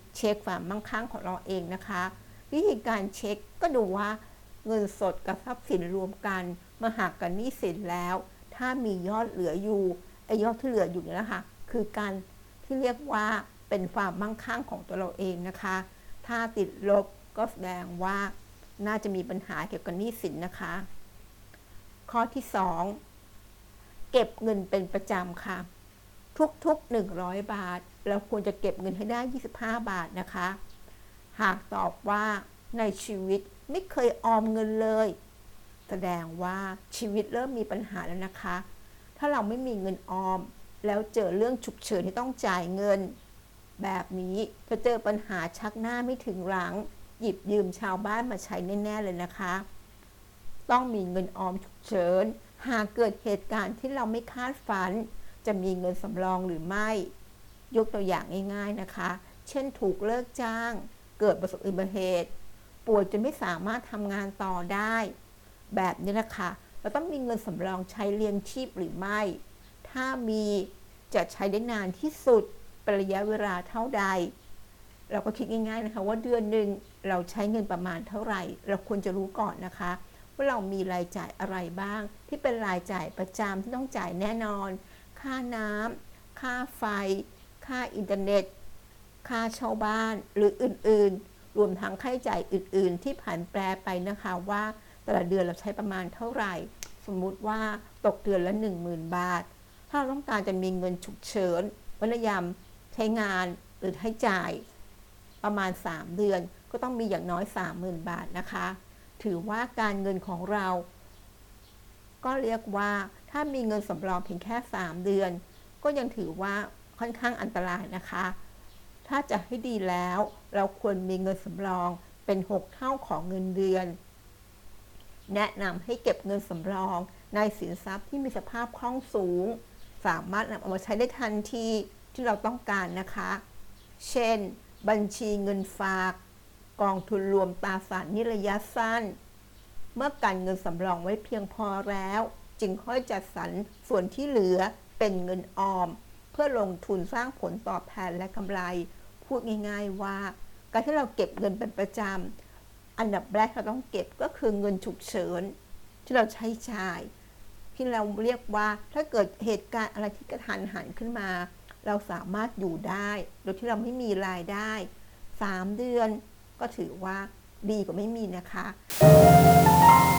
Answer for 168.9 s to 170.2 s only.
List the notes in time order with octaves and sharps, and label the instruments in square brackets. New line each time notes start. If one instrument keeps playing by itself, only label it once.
[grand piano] F1 D#2 D3 D#5
F5
F5
A5
A#5
C6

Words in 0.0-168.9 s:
เช็คความมั่งคั่งของเราเองนะคะวิธีการเช็คก็ดูว่าเงินสดกับทรัพย์สินรวมกันมาหากกันหนี้สินแล้วถ้ามียอดเหลืออยู่ไอ้ยอดที่เหลืออยู่นี่นะคะคือการที่เรียกว่าเป็นความมั่งคั่งของตัวเราเองนะคะถ้าติดลบก็แสดงว่าน่าจะมีปัญหาเกี่ยวกับหนี้สินนะคะข้อที่ 2 เก็บเงินเป็นประจำค่ะ ทุกๆ 100 บาท เราควรจะเก็บเงินให้ได้ 25 บาทนะคะ หากตอบว่าในชีวิตไม่เคยออมเงินเลยแสดงว่าชีวิตเริ่มมีปัญหาแล้วนะคะถ้าเราไม่มีเงินออมแล้วเจอเรื่องฉุกเฉินที่ต้องจ่ายเงินแบบนี้จะเจอปัญหาชักหน้าไม่ถึงหลังหยิบยืมชาวบ้านมาใช้แน่ๆเลยนะคะต้องมีเงินออมฉุกเฉินหากเกิดเหตุการณ์ที่เราไม่คาดฝันจะมีเงินสำรองหรือไม่ยกตัวอย่างง่ายๆนะคะเช่นถูกเลิกจ้างเกิดประสบอุบัติเหตุป่วยจนไม่สามารถทำงานต่อได้แบบนี้นะคะเราต้องมีเงินสำรองใช้เลี้ยงชีพหรือไม่ถ้ามีจะใช้ได้นานที่สุดเป็นระยะเวลาเท่าใดเราก็คิดง่ายๆนะคะ ว่าเดือนหนึ่งเราใช้เงินประมาณเท่าไหร่ เราควรจะรู้ก่อนนะคะว่าเรามีรายจ่ายอะไรบ้าง ที่เป็นรายจ่ายประจำที่ต้องจ่ายแน่นอนค่าน้ำค่าไฟค่าอินเทอร์เน็ตค่าเช่าบ้านหรืออื่นๆ รวมทั้งค่าใช้จ่ายอื่น ๆ ที่ผ่านแปรไปนะคะว่าแต่ละเดือนเราใช้ประมาณเท่าไหร่สมมุติว่าตกเดือนละ 10,000 บาท ถ้าเราต้องการจะมีเงินฉุกเฉินวันยามใช้งานหรือให้จ่าย ประมาณ 3 เดือน ก็ต้องมีอย่างน้อย 30,000 บาทนะคะ ถือว่าการเงินของเราก็เรียกว่า ถ้ามีเงินสำรองเพียงแค่ 3 เดือน ก็ยังถือว่าค่อนข้างอันตรายนะคะถ้าจะให้ดีแล้วเราควรมีเงินสำรอง เป็น 6 เท่าของเงินเดือน แนะนำให้เก็บเงินสำรองในสินทรัพย์ที่มีสภาพคล่องสูงสามารถนำเอามาใช้ได้ทันทีที่เราต้องการนะคะเช่นบัญชีเงินฝากกองทุนรวมตราสารนิระยะสั้นเมื่อการเงินสำรองไว้เพียงพอแล้วจึงค่อยจัดสรรส่วนที่เหลือเป็นเงินออมเพื่อลงทุนสร้างผลตอบแทนและกำไรพูดง่ายๆว่าการที่เราเก็บเงินเป็นประจำอันดับแรกเราต้องเก็บก็คือเงินฉุกเฉินที่เราใช้จ่ายที่เราเรียกว่าถ้าเกิดเหตุการณ์อะไรที่กระทันหันขึ้นมาเราสามารถอยู่ได้โดยที่เราไม่มีรายได้ 3 เดือน ก็ถือว่าดีกว่าไม่มีนะคะ